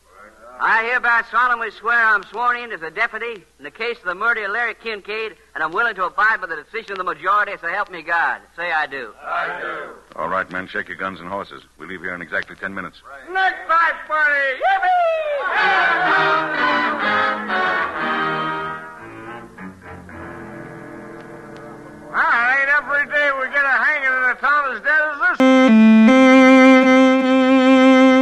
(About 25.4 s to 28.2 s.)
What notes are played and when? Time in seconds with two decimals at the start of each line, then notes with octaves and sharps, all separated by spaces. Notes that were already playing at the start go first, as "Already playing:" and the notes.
Already playing: C4
25.68 A3
26.08 C4
26.85 C4
27.25 C4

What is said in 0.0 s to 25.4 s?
I hereby solemnly swear I'm sworn in as a deputy in the case of the murder of Larry Kincaid, and I'm willing to abide by the decision of the majority, so help me God. Say I do. I do. All right, men, shake your guns and horses. We leave here in exactly ten minutes. Next fight, buddy. Ah, it ain't every day we get a hanging in a town as dead as